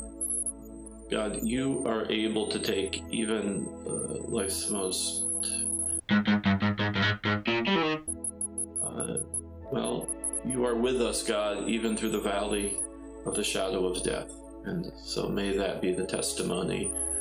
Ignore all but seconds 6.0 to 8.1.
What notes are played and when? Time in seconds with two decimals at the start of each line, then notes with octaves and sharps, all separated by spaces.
6.11 G#2
6.28 G#2
6.46 G2
6.62 G#2
6.79 G#2
6.95 G2
7.02 G#2
7.25 G#2
7.47 A#2
7.67 G3
7.75 E3
7.82 D#3